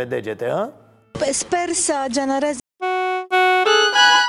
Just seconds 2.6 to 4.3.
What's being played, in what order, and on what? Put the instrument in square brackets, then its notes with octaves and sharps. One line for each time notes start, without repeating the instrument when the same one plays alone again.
[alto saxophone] F#4
F#4
[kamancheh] G#4 F#6 [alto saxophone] A4
[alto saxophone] G#5 [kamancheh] B5 F#6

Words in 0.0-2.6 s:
degete, hă? Sper să generez